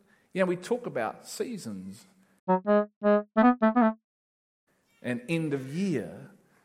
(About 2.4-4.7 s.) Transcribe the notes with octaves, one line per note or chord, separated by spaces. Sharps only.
F#3
G#3
G#3
A3
B3
A3
B3
A3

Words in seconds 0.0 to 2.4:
you know, we talk about seasons